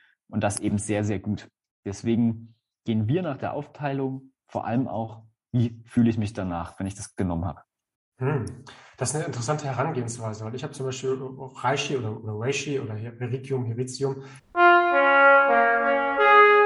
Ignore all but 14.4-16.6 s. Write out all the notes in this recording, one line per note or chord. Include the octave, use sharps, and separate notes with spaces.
F4
C#4
A#3
C#4
G#4